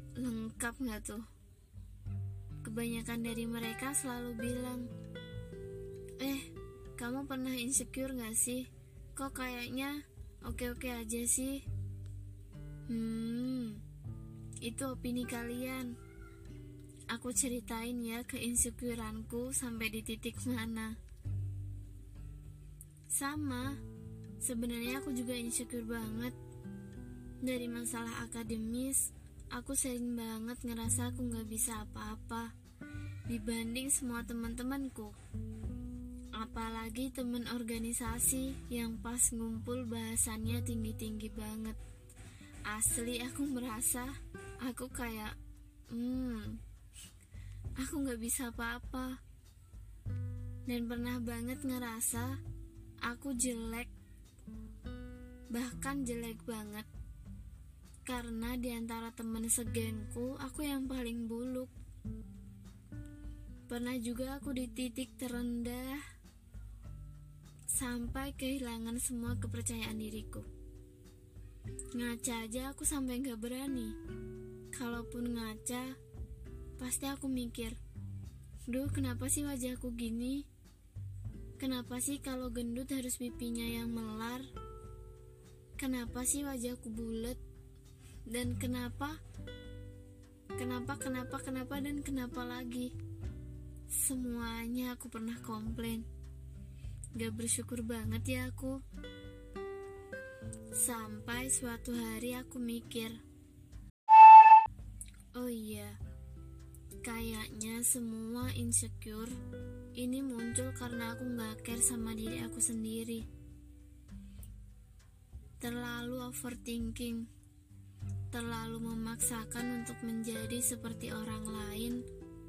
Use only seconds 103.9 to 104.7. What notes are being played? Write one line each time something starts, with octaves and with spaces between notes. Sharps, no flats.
A5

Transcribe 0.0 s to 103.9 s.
Lengkap nggak tuh? Kebanyakan dari mereka selalu bilang, Eh, kamu pernah insecure gak sih? Kok kayaknya oke-oke aja sih? Hmm, itu opini kalian. Aku ceritain ya ke insecureanku sampai di titik mana. Sama, sebenarnya aku juga insecure banget. Dari masalah akademis, aku sering banget ngerasa aku gak bisa apa-apa dibanding semua teman-temanku apalagi temen organisasi yang pas ngumpul bahasannya tinggi-tinggi banget. Asli aku merasa aku kayak hmm aku nggak bisa apa-apa. Dan pernah banget ngerasa aku jelek bahkan jelek banget. Karena di antara temen segengku aku yang paling buluk. Pernah juga aku di titik terendah sampai kehilangan semua kepercayaan diriku. Ngaca aja aku sampai gak berani. Kalaupun ngaca, pasti aku mikir, Duh kenapa sih wajahku gini? Kenapa sih kalau gendut harus pipinya yang melar? Kenapa sih wajahku bulat? Dan kenapa? Kenapa, kenapa, kenapa, dan kenapa lagi? Semuanya aku pernah komplain. Gak bersyukur banget ya aku. Sampai suatu hari aku mikir,